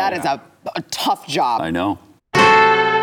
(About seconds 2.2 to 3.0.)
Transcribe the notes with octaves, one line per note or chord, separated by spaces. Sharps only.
C3 F#3 F#4 A4 C5 F#5